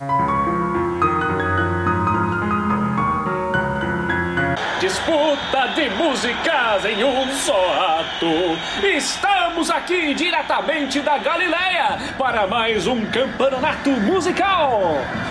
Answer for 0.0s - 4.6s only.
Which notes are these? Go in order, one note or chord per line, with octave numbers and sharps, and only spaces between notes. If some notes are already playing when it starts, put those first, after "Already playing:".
Already playing: C#3
B5
C#2
C#6
F3
F2
D#3 D#6
F#6
F#2
G#6
F3 F#6
G#2 D#6
D#6
F2 F6
F6
G#3
D#6
F1 D#6
D#2 C#6
F#3 F6
C#2 F#6
F2 F#6
F2 G#6
C#3 F#6